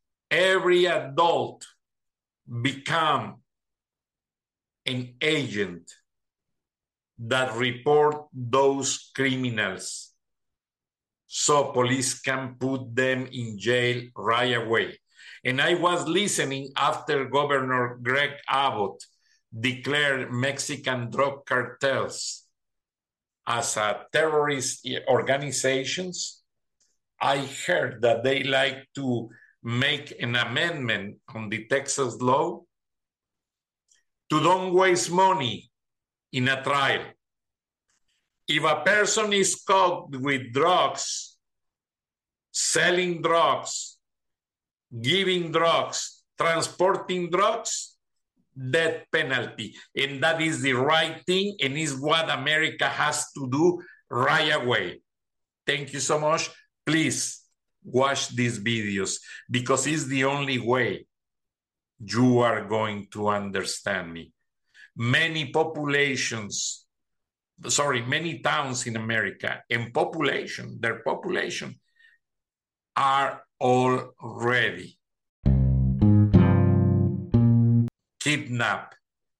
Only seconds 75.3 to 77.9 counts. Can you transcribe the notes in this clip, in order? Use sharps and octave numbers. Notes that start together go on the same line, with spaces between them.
C2
G#2
G2 C3 F3
A#2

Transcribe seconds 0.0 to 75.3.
every adult become an agent that report those criminals so police can put them in jail right away. And I was listening after Governor Greg Abbott declared Mexican drug cartels as a terrorist organizations. I heard that they like to make an amendment on the Texas law to don't waste money in a trial. If a person is caught with drugs, selling drugs, giving drugs, transporting drugs, death penalty. And that is the right thing and is what America has to do right away. Thank you so much. Please watch these videos because it's the only way you are going to understand me. Many populations, sorry, many towns in America and population, their population are already